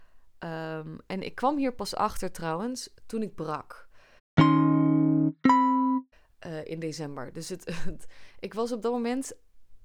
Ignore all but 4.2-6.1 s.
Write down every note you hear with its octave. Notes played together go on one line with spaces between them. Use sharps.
D#3 C#4 D#4 C6
C4 B5